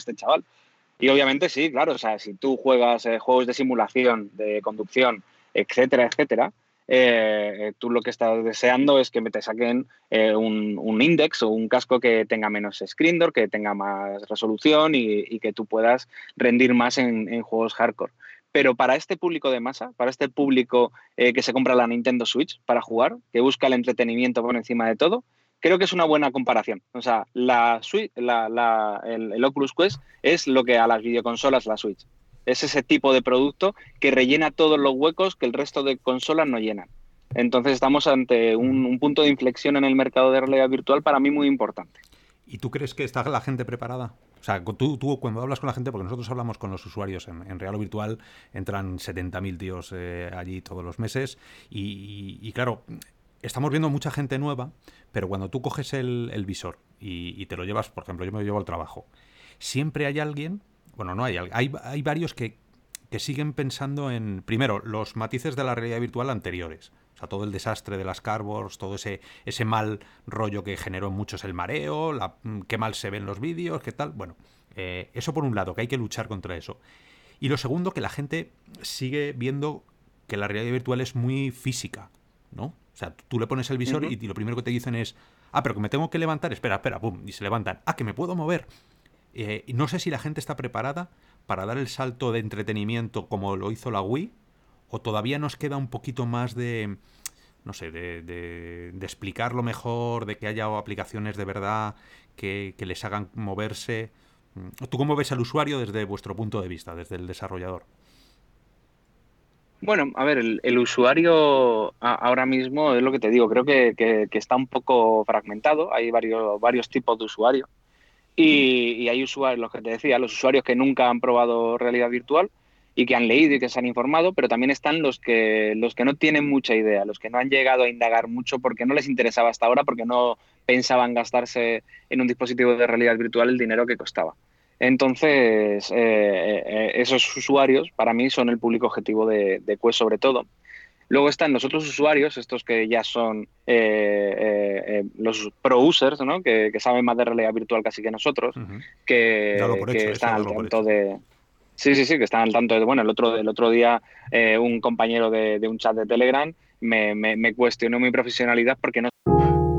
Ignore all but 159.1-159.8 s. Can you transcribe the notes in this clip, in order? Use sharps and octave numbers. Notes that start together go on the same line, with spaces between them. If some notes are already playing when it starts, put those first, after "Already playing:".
D#2 C#3 F3 G#4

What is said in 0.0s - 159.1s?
este chaval? Y obviamente sí, claro, o sea, si tú juegas eh, juegos de simulación, de conducción, etcétera, etcétera, eh, tú lo que estás deseando es que te saquen eh, un, index o un casco que tenga menos screen door, que tenga más resolución y, que tú puedas rendir más en, juegos hardcore. Pero para este público de masa, para este público que se compra la Nintendo Switch para jugar, que busca el entretenimiento por encima de todo, creo que es una buena comparación. O sea, la, la, el, Oculus Quest es lo que a las videoconsolas la Switch. Es ese tipo de producto que rellena todos los huecos que el resto de consolas no llenan. Entonces estamos ante un, punto de inflexión en el mercado de realidad virtual para mí muy importante. ¿Y tú crees que está la gente preparada? O sea, tú, cuando hablas con la gente, porque nosotros hablamos con los usuarios en, real o virtual, entran 70.000 tíos eh, allí todos los meses y, claro, estamos viendo mucha gente nueva, pero cuando tú coges el, visor y, te lo llevas, por ejemplo, yo me lo llevo al trabajo, siempre hay alguien, bueno, no hay, hay, hay varios que, que siguen pensando en, primero, los matices de la realidad virtual anteriores. O sea, todo el desastre de las cardboards, todo ese, ese mal rollo que generó en muchos el mareo, la, mm, qué mal se ven los vídeos, qué tal. Bueno, eh, eso por un lado, que hay que luchar contra eso. Y lo segundo, que la gente sigue viendo que la realidad virtual es muy física, ¿no? O sea, tú le pones el visor y, lo primero que te dicen es, ah, pero que me tengo que levantar, espera, espera, pum, y se levantan, ah, que me puedo mover. Eh, no sé si la gente está preparada para dar el salto de entretenimiento como lo hizo la Wii, o todavía nos queda un poquito más de, no sé, de, de, explicarlo mejor, de que haya aplicaciones de verdad que, que les hagan moverse. ¿Tú cómo ves al usuario desde vuestro punto de vista, desde el desarrollador? Bueno, a ver, el, usuario ahora mismo es lo que te digo, creo que, está un poco fragmentado, hay varios, varios tipos de usuarios y, hay usuarios, los que te decía, los usuarios que nunca han probado realidad virtual y que han leído y que se han informado, pero también están los que, los que no tienen mucha idea, los que no han llegado a indagar mucho porque no les interesaba hasta ahora, porque no pensaban gastarse en un dispositivo de realidad virtual el dinero que costaba. Entonces, eh, eh, esos usuarios para mí son el público objetivo de, Quest sobre todo. Luego están los otros usuarios, estos que ya son eh, los pro users, ¿no? que, saben más de realidad virtual casi que nosotros, que, están al tanto de... Sí, sí, sí, que están al tanto de... Bueno, el otro, el otro día un compañero de, de un chat de Telegram me, me, cuestionó mi profesionalidad porque no